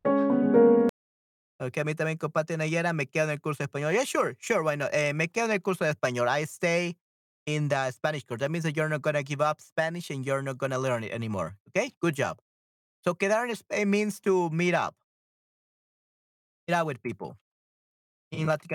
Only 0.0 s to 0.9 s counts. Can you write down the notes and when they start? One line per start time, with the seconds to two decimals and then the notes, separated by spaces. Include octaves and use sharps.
0.05 G#3 C#4 C#5
0.30 B3 B4
0.42 G#3
0.54 A#3 A#4